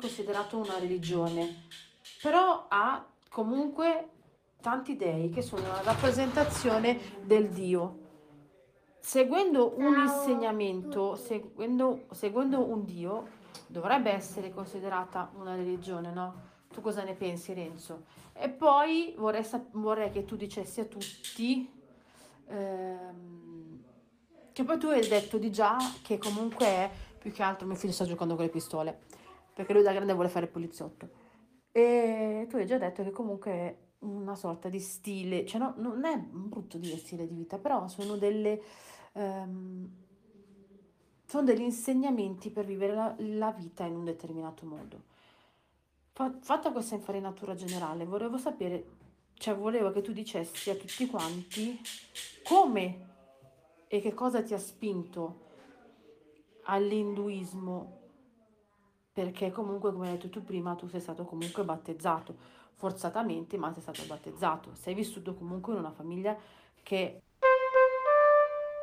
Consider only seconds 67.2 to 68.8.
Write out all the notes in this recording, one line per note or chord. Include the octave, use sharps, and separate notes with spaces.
C5
C5
D5